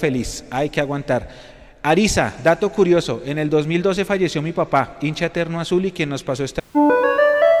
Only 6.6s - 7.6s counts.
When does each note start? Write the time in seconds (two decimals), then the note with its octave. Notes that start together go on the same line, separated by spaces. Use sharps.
6.75 D4
6.90 B4
7.04 C#5
7.18 D5
7.33 D5
7.42 E5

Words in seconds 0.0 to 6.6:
feliz. Hay que aguantar. Arisa, dato curioso, en el 2012 falleció mi papá, hincha eterno azul y quien nos pasó este